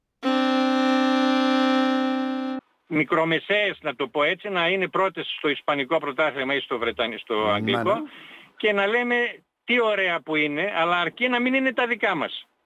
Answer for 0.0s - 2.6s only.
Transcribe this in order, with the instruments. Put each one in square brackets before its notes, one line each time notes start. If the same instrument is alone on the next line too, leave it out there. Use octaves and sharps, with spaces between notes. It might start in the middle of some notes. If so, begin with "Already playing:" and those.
[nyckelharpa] C4 D4